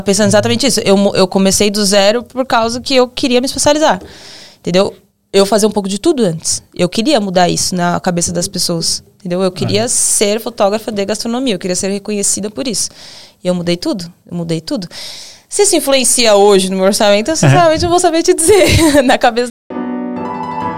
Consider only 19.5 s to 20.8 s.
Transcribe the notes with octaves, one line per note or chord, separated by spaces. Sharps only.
F#3 B3 D4
E3 G3 B3 A5
B5
A5
B5
A5
E3 B5